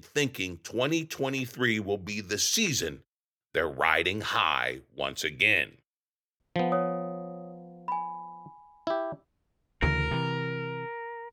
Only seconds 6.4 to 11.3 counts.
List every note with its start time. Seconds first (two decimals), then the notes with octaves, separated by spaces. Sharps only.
6.56 F3 B3
6.72 C#5 D#6
7.88 G#5 B5
8.87 E4 G4
9.82 D2 C#3 E3 A#4
10.11 C3 E3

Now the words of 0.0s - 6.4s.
thinking 2023 will be the season they're riding high once again.